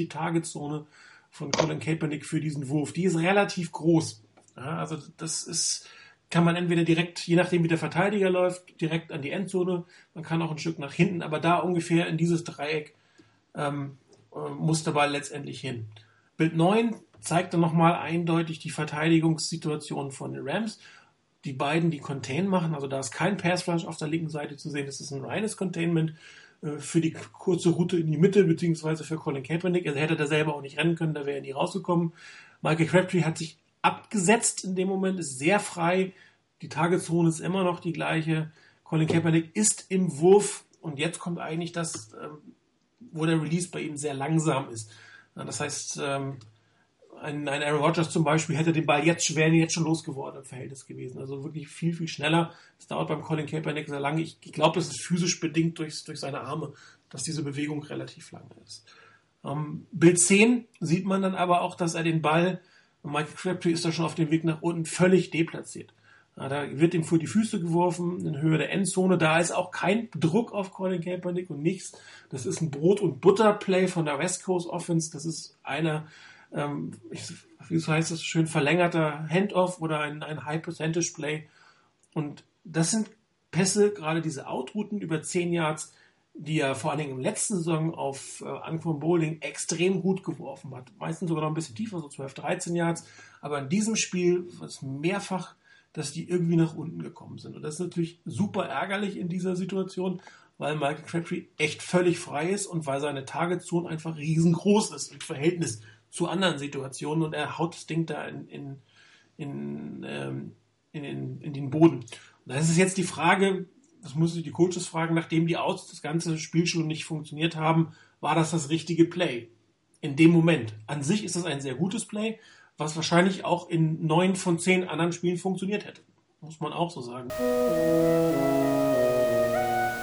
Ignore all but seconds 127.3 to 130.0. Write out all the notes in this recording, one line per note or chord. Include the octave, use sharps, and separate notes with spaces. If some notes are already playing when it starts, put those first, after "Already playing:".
Already playing: D#5
B3
E3
E5
C#3 E5
D#5
B2
A#2
F#5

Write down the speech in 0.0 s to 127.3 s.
die Targetzone von Colin Kaepernick für diesen Wurf. Die ist relativ groß. Ja, also das ist, kann man entweder direkt, je nachdem wie der Verteidiger läuft, direkt an die Endzone, man kann auch ein Stück nach hinten, aber da ungefähr in dieses Dreieck ähm, äh, muss der Ball letztendlich hin. Bild 9 zeigt dann nochmal eindeutig die Verteidigungssituation von den Rams. Die beiden, die Contain machen, also da ist kein Passflash auf der linken Seite zu sehen, das ist ein reines Containment äh, für die kurze Route in die Mitte, beziehungsweise für Colin Kaepernick. Also hätte er selber auch nicht rennen können, da wäre er nie rausgekommen. Michael Crabtree hat sich abgesetzt in dem Moment, ist sehr frei. Die Tageszone ist immer noch die gleiche. Colin Kaepernick ist im Wurf und jetzt kommt eigentlich das, ähm, wo der Release bei ihm sehr langsam ist. Das heißt, ähm, ein, ein Aaron Rodgers zum Beispiel hätte den Ball jetzt schwer jetzt schon losgeworden im Verhältnis gewesen. Also wirklich viel, viel schneller. Das dauert beim Colin Kaepernick sehr lange. Ich, ich glaube, es ist physisch bedingt durch, durch seine Arme, dass diese Bewegung relativ lange ist. Ähm, Bild 10 sieht man dann aber auch, dass er den Ball, Michael Crabtree ist da schon auf dem Weg nach unten, völlig deplatziert. Ja, da wird ihm vor die Füße geworfen, in Höhe der Endzone. Da ist auch kein Druck auf Colin Kaepernick und nichts. Das ist ein Brot- und Butter-Play von der West Coast Offense. Das ist einer ähm, wie heißt das schön, verlängerter Handoff oder ein, ein High-Percentage-Play. Und das sind Pässe, gerade diese Outrouten über 10 Yards, die er vor allen Dingen im letzten Saison auf äh, Anquan Bowling extrem gut geworfen hat. Meistens sogar noch ein bisschen tiefer, so 12, 13 Yards. Aber in diesem Spiel war es mehrfach, dass die irgendwie nach unten gekommen sind. Und das ist natürlich super ärgerlich in dieser Situation, weil Michael Crabtree echt völlig frei ist und weil seine Targetzone einfach riesengroß ist im Verhältnis zu anderen Situationen und er haut das Ding da in, in, in, ähm, in, in, in den Boden. Und das ist jetzt die Frage, das muss ich die Coaches fragen, nachdem die Outs das ganze Spiel schon nicht funktioniert haben, war das das richtige Play? In dem Moment. An sich ist das ein sehr gutes Play, was wahrscheinlich auch in neun von zehn anderen Spielen funktioniert hätte. Muss man auch so sagen.